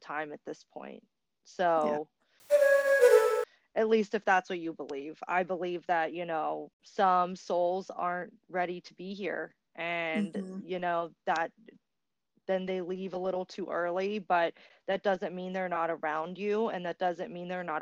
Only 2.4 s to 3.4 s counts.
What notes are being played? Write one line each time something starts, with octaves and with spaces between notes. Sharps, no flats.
D5
C#5
C#5
B4
A4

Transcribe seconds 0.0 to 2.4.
time at this point. So,